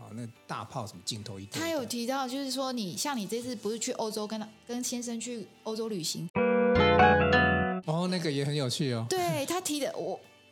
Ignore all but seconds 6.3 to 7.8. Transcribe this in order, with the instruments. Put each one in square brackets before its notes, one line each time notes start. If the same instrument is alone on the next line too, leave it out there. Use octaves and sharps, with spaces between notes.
[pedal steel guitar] G3 A#3 [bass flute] B4
[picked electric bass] F2 D3 G#3 [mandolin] F4 A4
[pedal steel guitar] G3 A3 F#4 [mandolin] F#5 G#5
[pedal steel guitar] F#3 E5 F5
[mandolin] B3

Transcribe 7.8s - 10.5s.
哦，那个也很有趣哦。对他提的我，